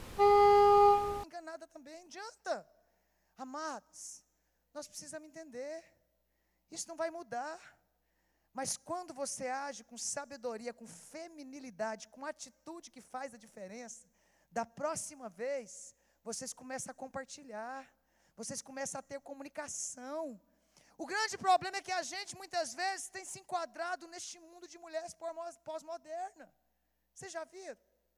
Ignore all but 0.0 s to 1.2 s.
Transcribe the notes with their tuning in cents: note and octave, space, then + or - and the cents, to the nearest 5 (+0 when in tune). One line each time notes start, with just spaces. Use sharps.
G#4 -30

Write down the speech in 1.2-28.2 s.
enganada também, adianta. Amados, nós precisamos entender, isso não vai mudar. Mas quando você age com sabedoria, com feminilidade, com atitude que faz a diferença, da próxima vez, vocês começam a compartilhar, vocês começam a ter comunicação. O grande problema é que a gente muitas vezes tem se enquadrado neste mundo de mulheres pós-moderna. Vocês já viram?